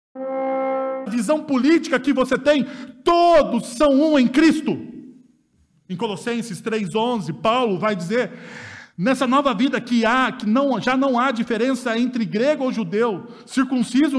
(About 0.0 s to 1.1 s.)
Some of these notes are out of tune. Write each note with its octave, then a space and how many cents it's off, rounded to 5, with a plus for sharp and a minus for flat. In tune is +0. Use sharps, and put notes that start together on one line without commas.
C4 +25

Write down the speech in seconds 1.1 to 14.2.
visão política que você tem, todos são um em Cristo. Em Colossenses 3:11, Paulo vai dizer: nessa nova vida que há, que não, já não há diferença entre grego ou judeu, circunciso